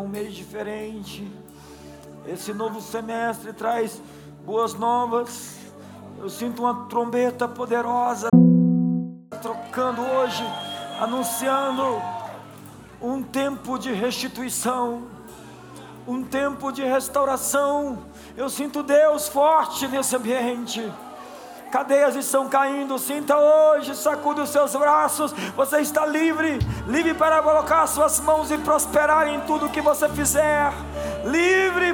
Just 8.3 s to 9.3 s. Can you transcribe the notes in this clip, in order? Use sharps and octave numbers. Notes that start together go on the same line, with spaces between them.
F3 B3